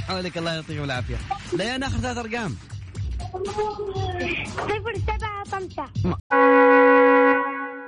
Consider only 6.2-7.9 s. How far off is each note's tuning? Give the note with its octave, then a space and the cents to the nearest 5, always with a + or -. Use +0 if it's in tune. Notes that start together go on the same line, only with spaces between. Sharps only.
C#4 -10 B4 +0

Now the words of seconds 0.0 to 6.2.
حولك الله يعطيكم العافية. ليا ناخذ ثلاث أرقام. صفر سبعة خمسة. ما